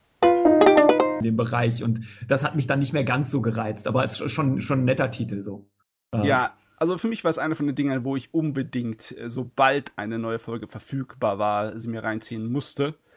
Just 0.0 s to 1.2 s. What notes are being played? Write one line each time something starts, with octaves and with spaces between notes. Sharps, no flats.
F4 B4
D#4
G#4
G4
D4
B4
C5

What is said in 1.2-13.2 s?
dem Bereich. Und das hat mich dann nicht mehr ganz so gereizt. Aber es ist schon, schon ein netter Titel so. Ja, also für mich war es eine von den Dingen, wo ich unbedingt, äh, sobald eine neue Folge verfügbar war, sie mir reinziehen musste.